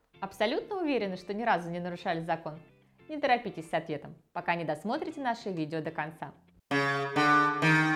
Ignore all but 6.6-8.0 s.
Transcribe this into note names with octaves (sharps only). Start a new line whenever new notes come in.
C#3
D3
D#3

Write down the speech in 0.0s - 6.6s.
Абсолютно уверены, что ни разу не нарушали закон? Не торопитесь с ответом, пока не досмотрите наше видео до конца.